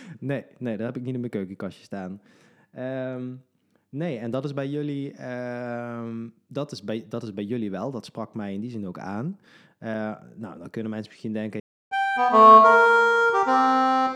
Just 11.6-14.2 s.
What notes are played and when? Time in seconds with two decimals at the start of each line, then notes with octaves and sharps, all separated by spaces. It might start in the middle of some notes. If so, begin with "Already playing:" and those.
11.92 G5
12.17 B3
12.32 A3
12.64 A#4
13.33 G4
13.47 C4